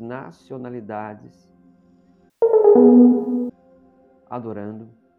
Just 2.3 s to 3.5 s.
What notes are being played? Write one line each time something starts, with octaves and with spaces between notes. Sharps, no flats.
A#4
A4
G#4
B3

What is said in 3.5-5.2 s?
adorando,